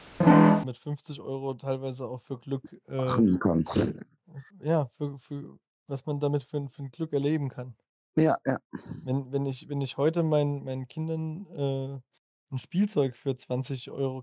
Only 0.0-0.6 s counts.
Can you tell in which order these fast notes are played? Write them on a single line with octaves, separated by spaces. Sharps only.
F3 E3 D4 G#3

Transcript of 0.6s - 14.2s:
mit 50 € teilweise auch für Glück, äh Machen kann. ja, für für was man damit für für 'n Glück erleben kann. Ja, ja. Wenn wenn ich wenn ich heute meinen meinen Kindern, äh, 'n Spielzeug für 20 €